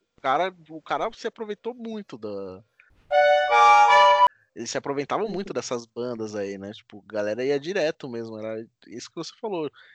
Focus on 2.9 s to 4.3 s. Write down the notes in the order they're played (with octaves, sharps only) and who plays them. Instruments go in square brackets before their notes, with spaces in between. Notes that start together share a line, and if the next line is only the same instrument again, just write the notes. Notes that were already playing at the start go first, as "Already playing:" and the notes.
[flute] D5 [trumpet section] F#5
[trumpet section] A#4 D6 [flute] G#5
[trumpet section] D5 [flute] B5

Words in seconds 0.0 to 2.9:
cara, o cara se aproveitou muito da.